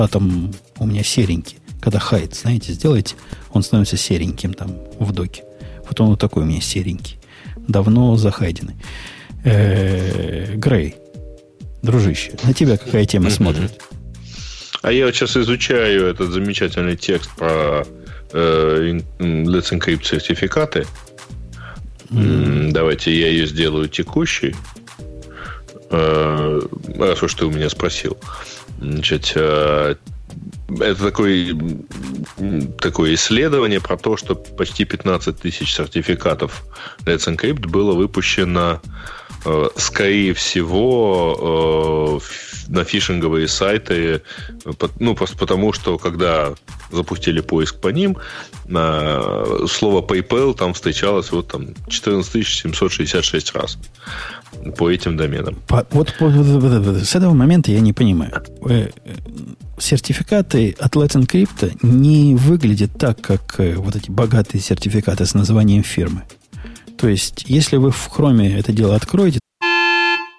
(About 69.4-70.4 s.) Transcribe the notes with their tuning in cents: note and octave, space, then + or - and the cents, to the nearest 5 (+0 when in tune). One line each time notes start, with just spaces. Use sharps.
F4 -20 A5 +0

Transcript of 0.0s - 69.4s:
атом у меня серенький. Когда хайт, знаете, сделаете, он становится сереньким там в доке. Вот он вот такой у меня серенький. Давно захайденный. Грей, дружище, на тебя какая тема смотрит? А я вот сейчас изучаю этот замечательный текст про э, Let's Encrypt сертификаты. Mm. Давайте я ее сделаю текущей. Э, раз уж ты у меня спросил. Значит, э, это такой, такое исследование про то, что почти 15 тысяч сертификатов Let's Encrypt было выпущено Э, скорее всего, э, на фишинговые сайты, ну, просто потому, что когда запустили поиск по ним, слово PayPal там встречалось вот там 14 766 раз по этим доменам. По, вот, вот с этого момента я не понимаю. Э, сертификаты от Let's Encrypt не выглядят так, как вот эти богатые сертификаты с названием фирмы. То есть, если вы в хроме это дело откроете,